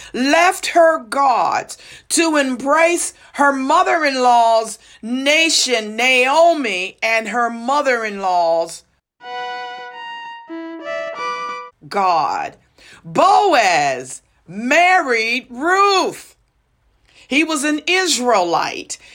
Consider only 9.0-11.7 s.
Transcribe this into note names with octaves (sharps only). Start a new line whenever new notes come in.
B4 F#5
A#5
E4
D5 E5
B4 D6